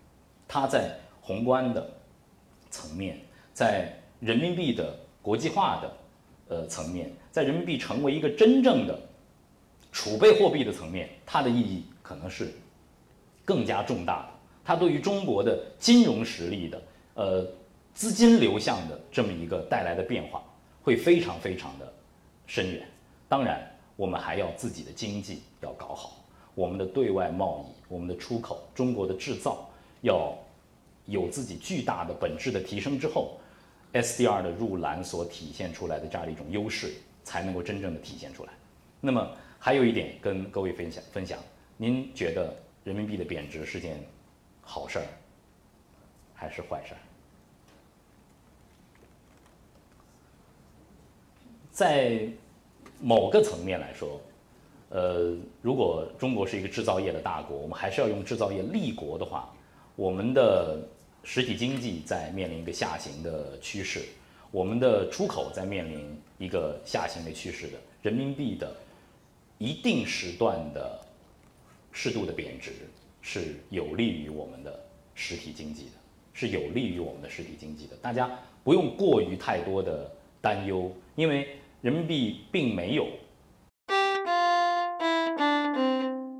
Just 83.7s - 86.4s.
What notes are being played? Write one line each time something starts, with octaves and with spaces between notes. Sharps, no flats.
G4
F4
E4
D4
C4